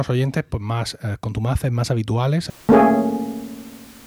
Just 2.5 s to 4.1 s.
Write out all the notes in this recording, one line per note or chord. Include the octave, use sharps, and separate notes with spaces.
A3 A#3 C#4 G#4